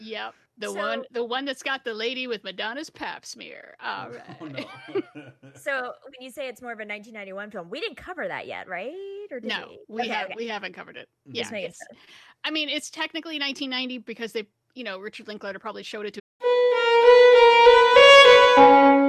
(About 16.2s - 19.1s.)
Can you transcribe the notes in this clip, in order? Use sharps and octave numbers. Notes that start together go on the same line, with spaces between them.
B4
A#4
B4
A#4
B4
C#5
B4
C#4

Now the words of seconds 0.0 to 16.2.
Yep, the So- one the one that's got the lady with Madonna's pap smear. All oh, right. Oh, no. so when you say it's more of a 1991 film, we didn't cover that yet, right? Or did No, we? we Okay, have okay. we haven't covered it. Mm-hmm. Just Yeah, I mean it's technically 1990 because they, you know, Richard Linklater probably showed it to